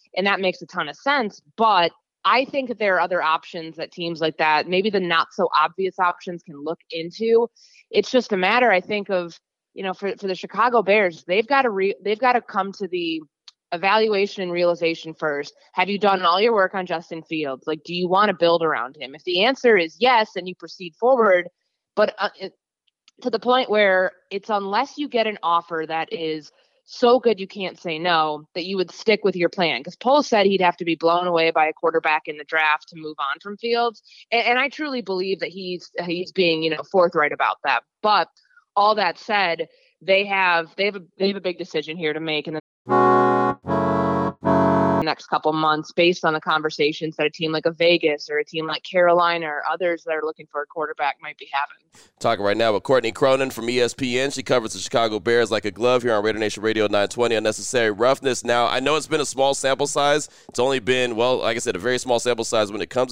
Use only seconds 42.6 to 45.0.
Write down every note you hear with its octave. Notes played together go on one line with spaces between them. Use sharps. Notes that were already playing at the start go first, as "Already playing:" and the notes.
B2 G#3 C#4 F#4
F#2 C#3 F#3 A3 E4
F#2 C#3 F#3 A3 E4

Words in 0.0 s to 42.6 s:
and that makes a ton of sense. But I think that there are other options that teams like that, maybe the not so obvious options, can look into. It's just a matter, I think, of you know, for, for the Chicago Bears, they've got to re- they've got to come to the evaluation and realization first. Have you done all your work on Justin Fields? Like, do you want to build around him? If the answer is yes, then you proceed forward. But uh, to the point where it's unless you get an offer that is so good you can't say no that you would stick with your plan because Poles said he'd have to be blown away by a quarterback in the draft to move on from Fields, and, and I truly believe that he's he's being you know forthright about that. But all that said, they have they have a they have a big decision here to make in the